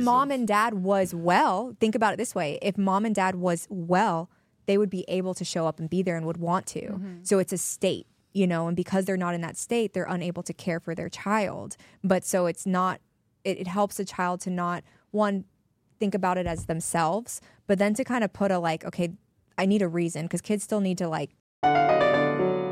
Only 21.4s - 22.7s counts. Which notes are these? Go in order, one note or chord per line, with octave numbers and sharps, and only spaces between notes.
D3 F#5
F5
F#3 D#5
D5
D3 D5
F#3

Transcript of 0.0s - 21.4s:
mom and dad was well, think about it this way: if mom and dad was well, they would be able to show up and be there and would want to. Mm-hmm. So it's a state, you know, and because they're not in that state, they're unable to care for their child. But so it's not. It, it helps a child to not one think about it as themselves, but then to kind of put a like, okay, I need a reason because kids still need to like